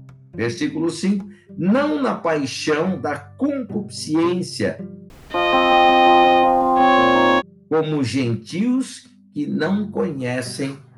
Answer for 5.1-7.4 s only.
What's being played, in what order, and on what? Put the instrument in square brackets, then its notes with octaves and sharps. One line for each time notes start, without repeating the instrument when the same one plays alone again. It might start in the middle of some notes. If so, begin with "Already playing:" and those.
[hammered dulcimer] F3 [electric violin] D#5
[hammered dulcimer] C4
C4
C4
F3
F3
F3
C4
[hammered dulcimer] C4 [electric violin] C#5
[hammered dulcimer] A#2
D#4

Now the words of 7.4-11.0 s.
como gentios que não conhecem